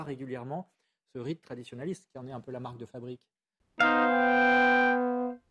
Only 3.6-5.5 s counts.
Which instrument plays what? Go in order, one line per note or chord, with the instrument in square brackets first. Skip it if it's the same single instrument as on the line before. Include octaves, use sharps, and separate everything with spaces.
[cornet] B3 [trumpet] D#4 [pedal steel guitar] C5 F5
[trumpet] G5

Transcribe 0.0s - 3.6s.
régulièrement ce rite traditionnaliste qui en est un peu la marque de fabrique